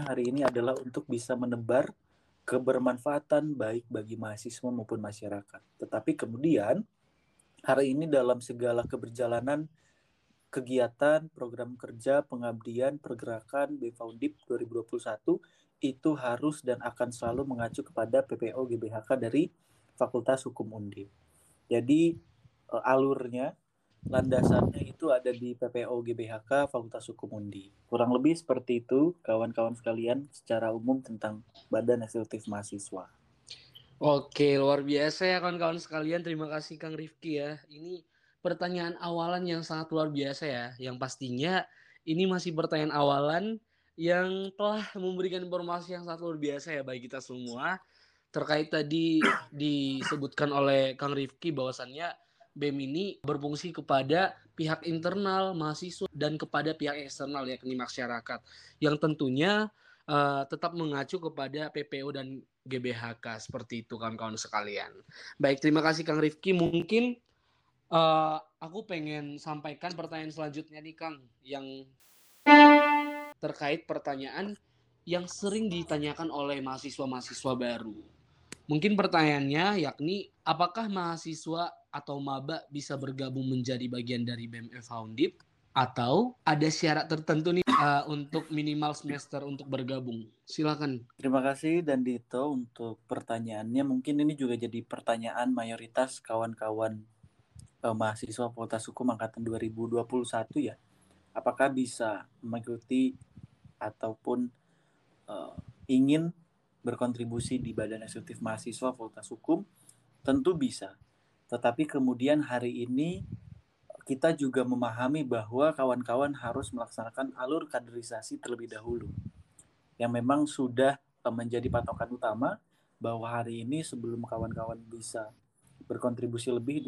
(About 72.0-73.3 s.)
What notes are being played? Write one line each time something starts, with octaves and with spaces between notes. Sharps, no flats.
D4